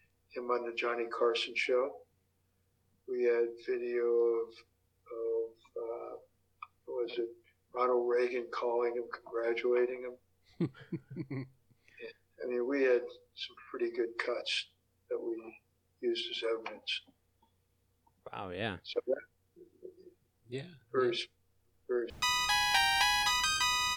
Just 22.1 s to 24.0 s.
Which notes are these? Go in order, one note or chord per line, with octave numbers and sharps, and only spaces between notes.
B5 D#6
G#5 B5
G5 A#5
G#5 B5
B5 D#6
D#6 G6
B5 D#6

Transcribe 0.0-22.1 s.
him on the Johnny Carson show. We had video of, of uh, what was it, Ronald Reagan calling him, congratulating him. I mean, we had some pretty good cuts that we used as evidence. Wow, yeah. So that Yeah. very, very